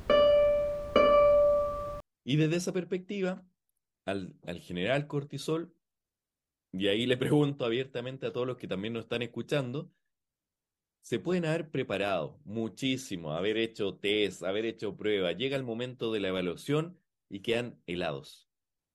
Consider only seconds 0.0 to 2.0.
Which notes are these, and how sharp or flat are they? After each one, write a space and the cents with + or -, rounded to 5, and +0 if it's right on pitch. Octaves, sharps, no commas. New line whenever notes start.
D5 -5
D5 -10